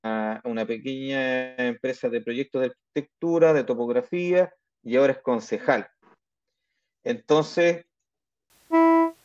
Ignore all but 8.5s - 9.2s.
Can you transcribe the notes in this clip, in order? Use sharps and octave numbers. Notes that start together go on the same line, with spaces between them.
E4